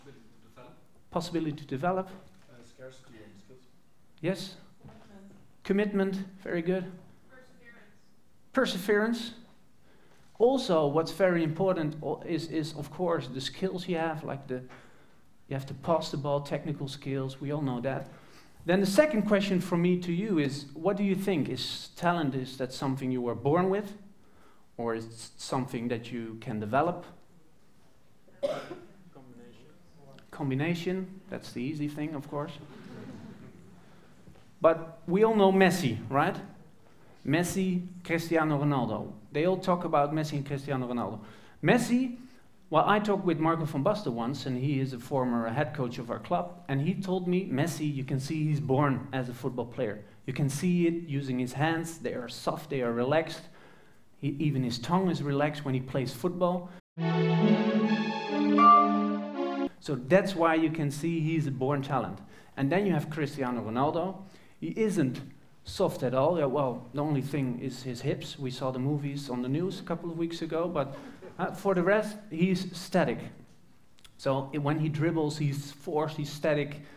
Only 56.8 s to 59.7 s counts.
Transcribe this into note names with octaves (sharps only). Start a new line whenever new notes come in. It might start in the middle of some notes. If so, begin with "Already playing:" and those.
E3 F#4 A4
G#3 A3 C#5
G#5 A5
G#3 D4
F5 D6
C#4 F4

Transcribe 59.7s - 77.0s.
So that's why you can see he's a born talent. And then you have Cristiano Ronaldo. He isn't soft at all. Yeah, well, the only thing is his hips. We saw the movies on the news a couple of weeks ago, but uh, for the rest, he's static. So when he dribbles, he's forced, he's static.